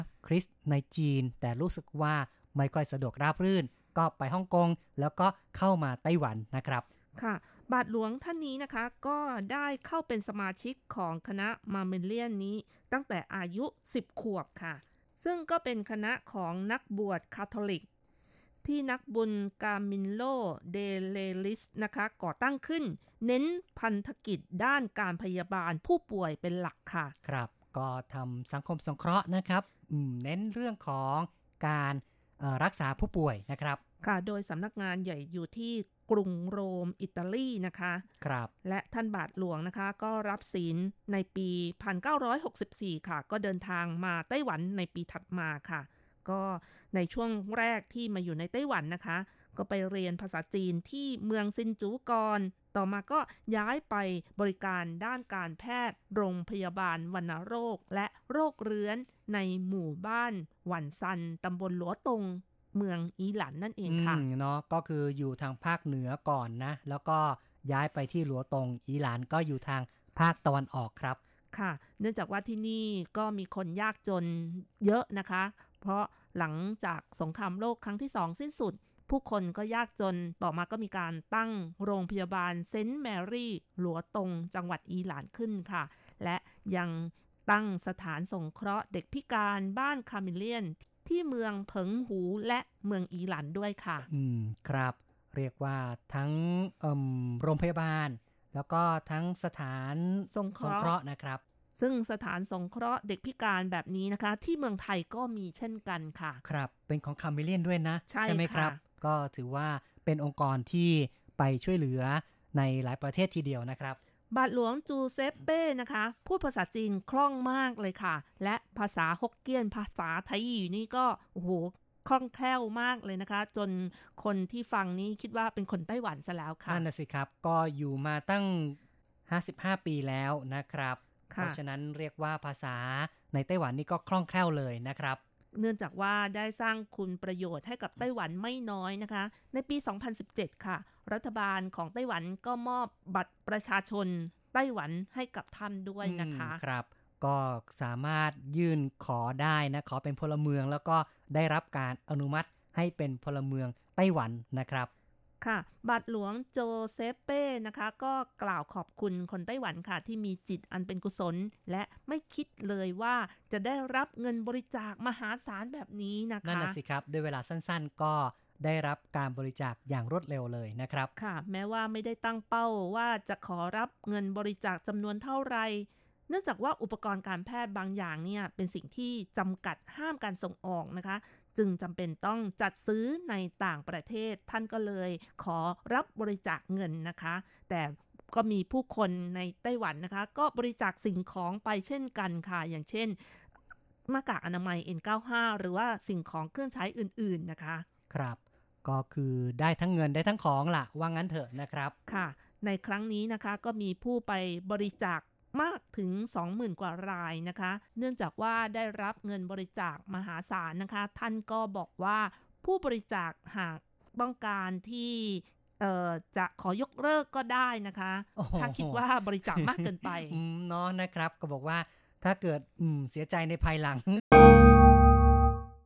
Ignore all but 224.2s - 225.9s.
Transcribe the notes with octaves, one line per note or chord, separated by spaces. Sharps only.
C#2 G#2 A#3 G5 C#6 D#6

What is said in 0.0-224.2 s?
คริสต์ในจีน แต่รู้สึกว่าไม่ค่อยสะดวกราบรื่นก็ไปฮ่องกงแล้วก็เข้ามาไต้หวันนะครับค่ะบาทหลวงท่านนี้นะคะก็ได้เข้าเป็นสมาชิกของคณะมาเมเลียนนี้ ตั้งแต่อายุ 10 ขวบค่ะ ซึ่งก็เป็นคณะของนักบวชคาทอลิกที่นักบุญกามินโลเดเลลิสนะคะก่อตั้งขึ้นเน้นพันธกิจด้านการพยาบาลผู้ป่วยเป็นหลักค่ะ ครับ ก็ทำสังคมสงเคราะห์นะครับอืมเน้นเรื่องของการเอ่อรักษาผู้ป่วยนะครับ ค่ะ โดยสำนักงานใหญ่อยู่ที่กรุงโรม อิตาลีนะคะครับ และท่านบาทหลวงนะคะ ก็รับศีลในปี 1964 ค่ะ ก็เดินทางมาไต้หวันในปีถัดมาค่ะ ก็ในช่วงแรกที่มาอยู่ในไต้หวันนะคะก็ไปเรียนภาษาจีนที่เมืองซินจูก่อนต่อมาก็ย้ายไปบริการด้านการแพทย์ โรงพยาบาลวัณโรค และโรคเรื้อนในหมู่บ้านหวันซันตำบลหลัวตงเมืองอีหลันนั่นเองค่ะอืมเนาะก็คืออยู่ทางภาคเหนือก่อนนะ แล้วก็ย้ายไปที่หลัวตงอีหลานก็อยู่ทางภาคตะวันออกครับค่ะ เนื่องจากว่าที่นี่ก็มีคนยากจนเยอะนะคะเพราะหลังจากสงครามโลกครั้งที่สองสิ้นสุดผู้คนก็ยากจน ต่อมาก็มีการตั้งโรงพยาบาลเซนต์แมรี่หลัวตง จังหวัดอีหลานขึ้นค่ะและยังตั้งสถานสงเคราะห์เด็กพิการบ้านคาเมเลียนที่เมืองเผิงหูและเมืองอีหลันด้วยค่ะ อืม ครับเรียกว่าทั้งเอิ่มโรงพยาบาลแล้วก็ทั้งสถานสงเคราะห์นะครับซึ่งสถานสงเคราะห์เด็กพิการแบบนี้นะคะ ที่เมืองไทยก็มีเช่นกันค่ะ ครับ เป็นของคาเมเลียนด้วยนะ ใช่ไหมครับค่ะ ก็ถือว่าเป็นองค์กรที่ไปช่วยเหลือในหลายประเทศทีเดียวนะครับบาทหลวงจูเซปเป้นะคะ พูดภาษาจีนคล่องมากเลยค่ะ และภาษาฮกเกี้ยนภาษาไทยอยู่นี่ก็โอ้โหคล่องแคล่วมากเลยนะคะ จนคนที่ฟังนี้คิดว่าเป็นคนไต้หวันซะแล้วค่ะนั่นนะสิครับ ก็อยู่มาตั้ง 55 ปีแล้วนะครับ ค่ะเพราะฉะนั้นเรียกว่าภาษาในไต้หวันนี่ก็คล่องแคล่วเลยนะครับเนื่องจากว่าได้สร้างคุณประโยชน์ให้กับไต้หวันไม่น้อยนะคะในปี 2017 ค่ะ รัฐบาลของไต้หวันก็มอบบัตรประชาชนไต้หวันให้กับท่านด้วยนะคะครับก็สามารถยื่นขอได้นะขอเป็นพลเมืองแล้วก็ได้รับการอนุมัติให้เป็นพลเมืองไต้หวันนะครับค่ะ บาทหลวงโจเซปเป้นะคะ ก็กล่าวขอบคุณคนไต้หวันค่ะ ที่มีจิตอันเป็นกุศลและไม่คิดเลยว่าจะได้รับเงินบริจาคมหาศาลแบบนี้นะคะนั่นนะสิครับ ด้วยเวลาสั้นๆก็ได้รับการบริจาคอย่างรวดเร็วเลยนะครับ ค่ะ แม้ว่าไม่ได้ตั้งเป้าว่าจะขอรับเงินบริจาคจำนวนเท่าไหรเนื่องจากว่าอุปกรณ์การแพทย์บางอย่างเนี่ยเป็นสิ่งที่จำกัดห้ามการส่งออกนะคะจึงจำเป็นต้องจัดซื้อในต่างประเทศ ท่านก็เลยขอรับบริจาคเงินนะคะแต่ก็มีผู้คนในไต้หวันนะคะ ก็บริจาคสิ่งของไปเช่นกันค่ะ อย่างเช่น หน้ากากอนามัย N95 หรือว่าสิ่งของเครื่องใช้อื่น ๆนะคะ ครับก็คือได้ทั้งเงินได้ทั้งของล่ะ ว่างั้นเถอะนะครับ ค่ะในครั้งนี้นะคะก็มีผู้ไปบริจาคมากถึง 20,000 กว่ารายนะคะ เนื่องจากว่าได้รับเงินบริจาคมหาศาลนะคะ ท่านก็บอกว่า ผู้บริจาคหากต้องการที่เอ่อจะขอยกเลิกก็ได้นะคะโอ้โหถ้าคิดว่าบริจาคมากเกินไปอืมเนาะนะครับก็บอกว่าถ้าเกิดอืมเสียใจในภายหลัง